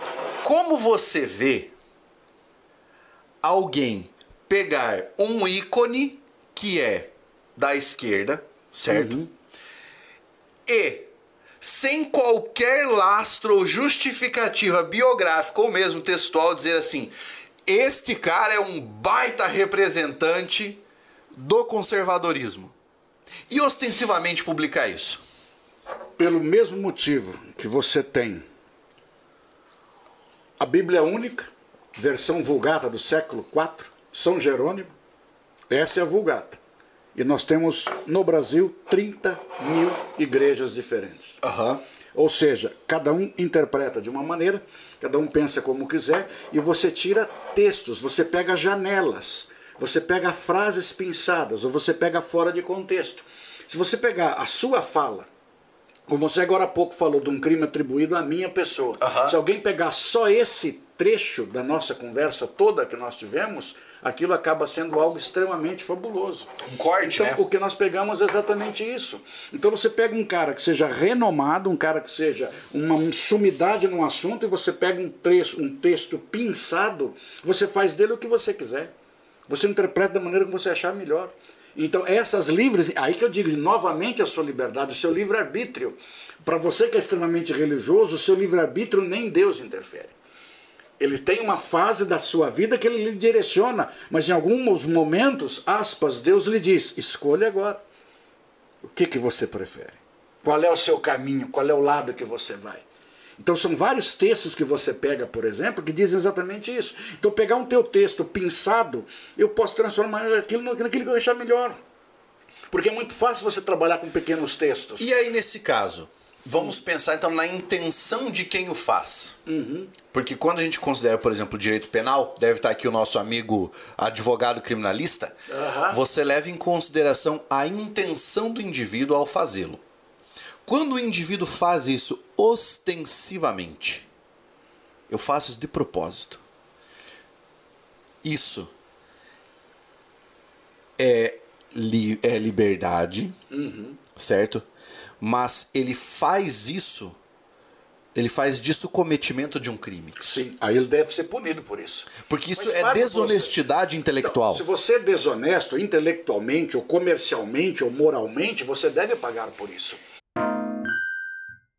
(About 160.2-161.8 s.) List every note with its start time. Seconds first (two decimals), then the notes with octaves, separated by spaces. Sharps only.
160.36 A3 B3 D#4 F4
160.85 F#6 G6